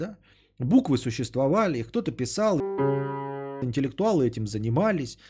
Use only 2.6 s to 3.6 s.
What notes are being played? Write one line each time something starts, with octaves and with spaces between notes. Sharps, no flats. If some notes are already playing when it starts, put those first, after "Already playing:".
Already playing: G3
C#3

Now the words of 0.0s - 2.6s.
да? Буквы существовали, кто-то писал,